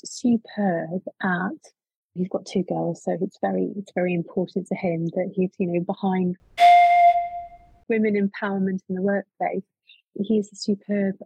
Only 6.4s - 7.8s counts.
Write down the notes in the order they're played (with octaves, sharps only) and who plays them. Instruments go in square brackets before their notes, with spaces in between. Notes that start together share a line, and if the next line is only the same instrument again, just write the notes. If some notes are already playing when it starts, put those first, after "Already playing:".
[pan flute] F5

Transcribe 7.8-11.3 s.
women empowerment in the workplace. He's a superb